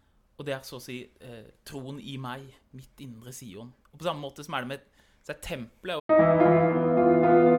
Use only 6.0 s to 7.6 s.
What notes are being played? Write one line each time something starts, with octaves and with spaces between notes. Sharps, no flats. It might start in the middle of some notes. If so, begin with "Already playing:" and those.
D#4
E3 E4
F4
E3 E4
B3
E3 F4
B3 F4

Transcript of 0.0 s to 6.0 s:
Og det er så å si troen i meg, mitt indre Sion. Og på samme måte som er det med så er tempelet.